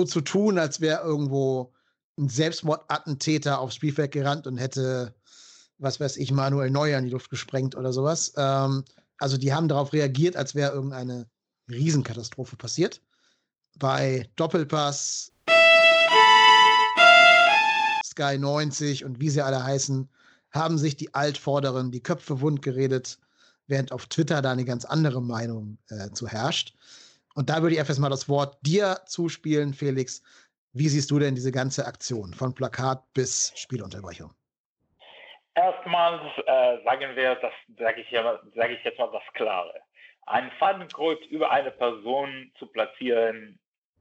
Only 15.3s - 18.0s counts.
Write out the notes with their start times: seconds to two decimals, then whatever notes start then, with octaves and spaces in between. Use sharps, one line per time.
15.48 E5
16.10 A4 B5
16.97 E5 F5
17.48 G#5 A5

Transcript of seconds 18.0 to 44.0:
Sky 90 und wie sie alle heißen, haben sich die Altvorderen die Köpfe wund geredet, während auf Twitter da eine ganz andere Meinung äh, zu herrscht. Und da würde ich einfach mal das Wort dir zuspielen, Felix. Wie siehst du denn diese ganze Aktion von Plakat bis Spielunterbrechung? Erstmal äh, sagen wir, das sage ich, ja, sag ich jetzt mal das Klare. Ein Fadenkreuz über eine Person zu platzieren,